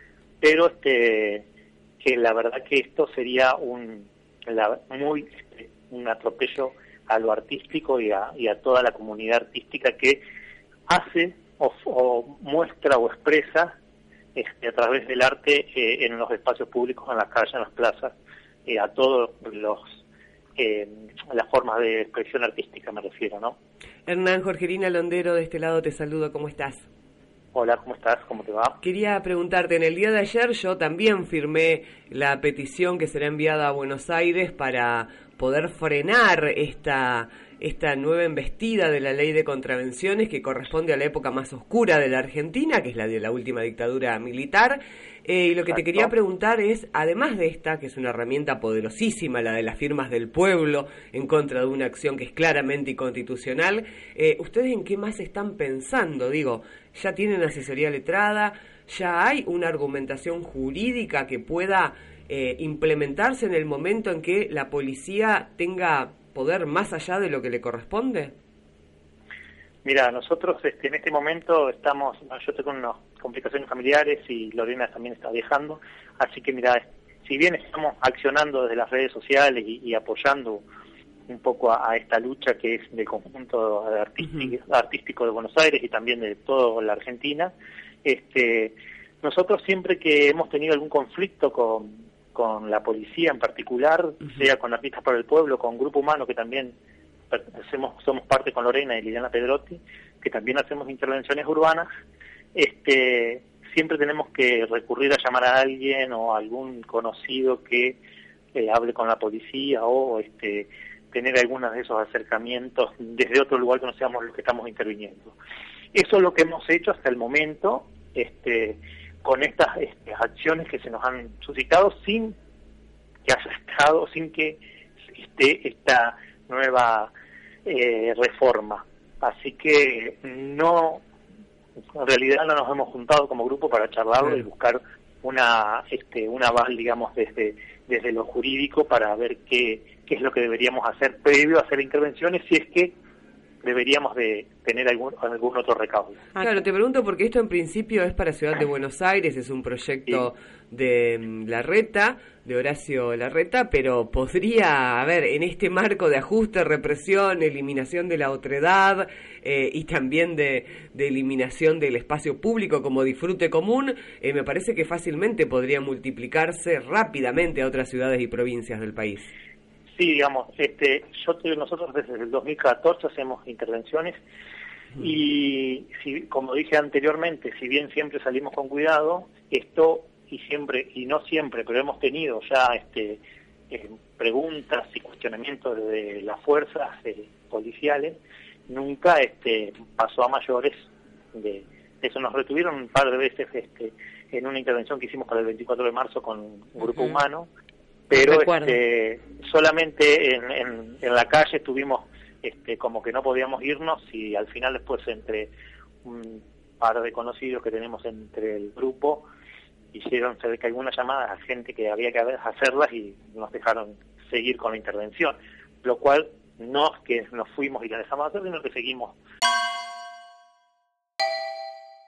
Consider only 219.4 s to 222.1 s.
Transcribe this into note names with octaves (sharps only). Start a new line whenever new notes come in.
F5 B5 C#6 G6
E5 G5